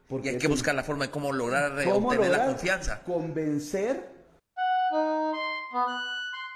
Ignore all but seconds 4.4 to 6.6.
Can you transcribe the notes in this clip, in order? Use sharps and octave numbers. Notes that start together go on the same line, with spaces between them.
F#5
D#4
C6
B3
F#6
C6